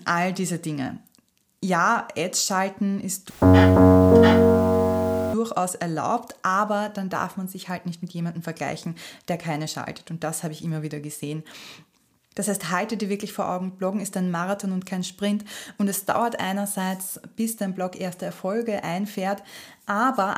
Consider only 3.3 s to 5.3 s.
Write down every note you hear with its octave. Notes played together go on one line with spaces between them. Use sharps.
F#2
F#2
A#3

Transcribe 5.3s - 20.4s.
durchaus erlaubt, aber dann darf man sich halt nicht mit jemandem vergleichen, der keine schaltet. Und das habe ich immer wieder gesehen. Das heißt, halte dir wirklich vor Augen, Bloggen ist ein Marathon und kein Sprint. Und es dauert einerseits, bis dein Blog erste Erfolge einfährt, aber